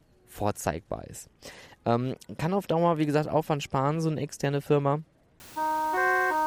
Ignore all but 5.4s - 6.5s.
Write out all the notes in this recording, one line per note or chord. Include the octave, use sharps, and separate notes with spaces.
D#4
F#4 C5
D#4